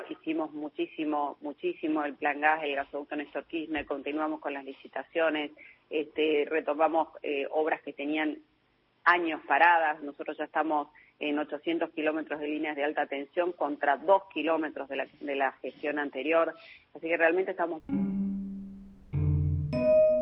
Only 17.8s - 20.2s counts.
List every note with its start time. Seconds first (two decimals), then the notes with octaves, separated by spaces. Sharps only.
17.89 G3 C#4
19.13 F1 D3
19.73 B3 D#5